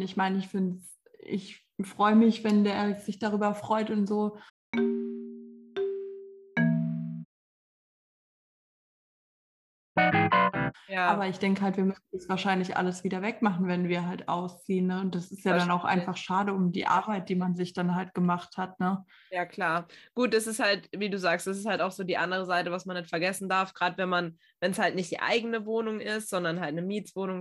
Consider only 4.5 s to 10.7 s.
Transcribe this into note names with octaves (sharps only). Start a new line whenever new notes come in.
A#3 G4
G4
E3 A#3
F3 D#4 D5 D#5 F#5
G#2 E3 E4 G#4 G5
F#3 B4 D5 F5 B5 C6
D2 C3 E3 G3